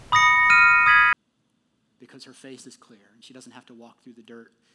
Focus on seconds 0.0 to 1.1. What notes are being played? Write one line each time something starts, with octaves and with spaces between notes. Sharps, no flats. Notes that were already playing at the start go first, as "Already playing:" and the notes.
B5 D#6 A#6 C#7
F6 A#6 D#7
D#6 G#6 B6 F#7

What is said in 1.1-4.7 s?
because her face is clear, and she doesn't have to walk through the dirt